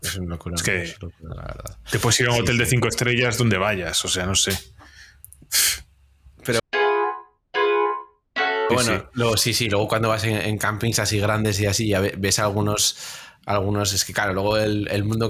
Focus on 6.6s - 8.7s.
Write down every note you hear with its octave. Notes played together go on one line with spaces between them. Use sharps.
F4 G#4 B4 F#5
F4 G#4 B4 F#5
C#4 F#4 A4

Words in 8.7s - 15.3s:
Sí, bueno, sí. luego sí, sí, luego cuando vas en, en campings así grandes y así, ya ve- ves algunos, algunos, es que claro, luego el, el mundo